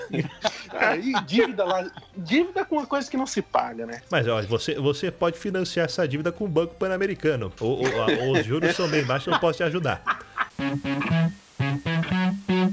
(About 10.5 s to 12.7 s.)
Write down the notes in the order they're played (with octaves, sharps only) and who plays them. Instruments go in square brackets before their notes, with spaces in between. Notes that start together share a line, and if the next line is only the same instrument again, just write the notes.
[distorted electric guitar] C#3
C#3
E3
C#3
E3
F#3
F#3